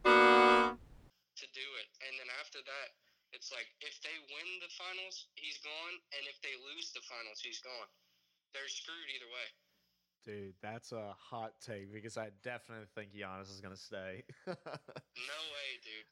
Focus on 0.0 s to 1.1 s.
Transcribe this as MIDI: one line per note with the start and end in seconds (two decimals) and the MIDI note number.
0.05 0.68 58
0.05 0.68 59
0.05 0.68 62
0.05 0.68 66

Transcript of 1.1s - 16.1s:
to do it, and then after that, it's like if they win the finals, he's gone, and if they lose the finals, he's gone. They're screwed either way. Dude, that's a hot take because I definitely think Giannis is gonna stay. No way, dude.